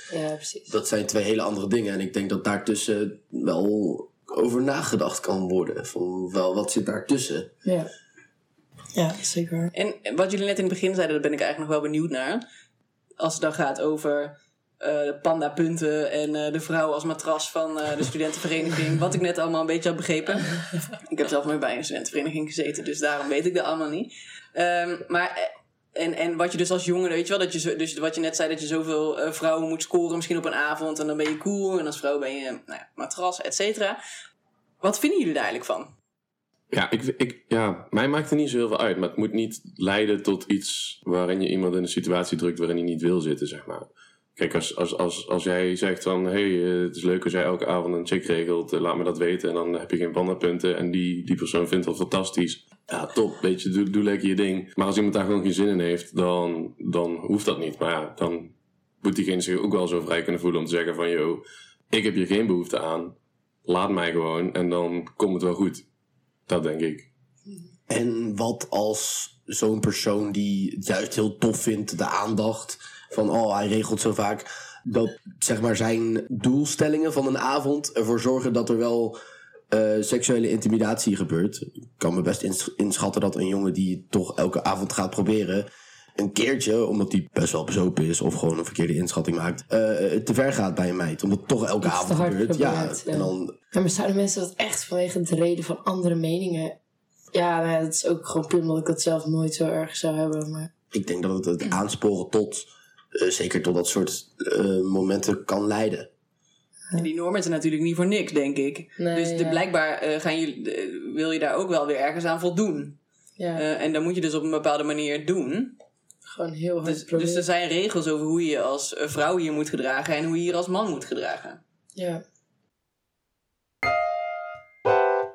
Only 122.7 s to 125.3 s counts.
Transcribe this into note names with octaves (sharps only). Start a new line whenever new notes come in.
D#5 F5 D#6 C7
G4 B4 C5 E5 F#5 A5